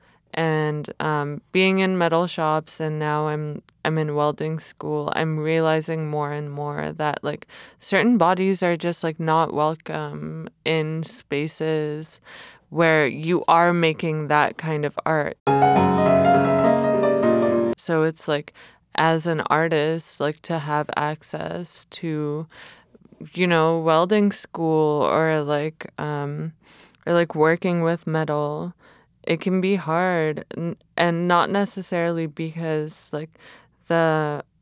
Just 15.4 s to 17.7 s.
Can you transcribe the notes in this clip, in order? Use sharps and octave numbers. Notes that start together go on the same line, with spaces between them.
C#3 G#5
F#5
F#2 F#5
D#5
C#3 E5
F5
C#3
E5
E5
A#3 D#5
D#5
G3
D5
A#2 D#5
D5
A#2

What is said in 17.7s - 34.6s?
So it's like as an artist like to have access to you know welding school or like um or like working with metal it can be hard and not necessarily because like the